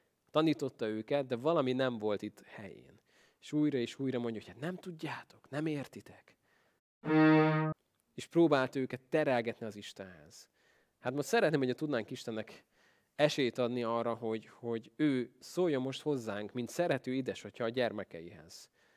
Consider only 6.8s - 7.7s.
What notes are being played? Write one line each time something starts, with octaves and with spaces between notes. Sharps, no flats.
D#3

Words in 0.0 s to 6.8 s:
tanította őket, de valami nem volt itt helyén. És újra és újra mondja, hogy hát nem tudjátok, nem értitek.